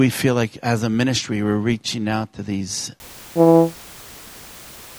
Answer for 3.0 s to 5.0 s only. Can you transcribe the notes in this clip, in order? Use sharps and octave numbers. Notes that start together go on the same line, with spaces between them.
E3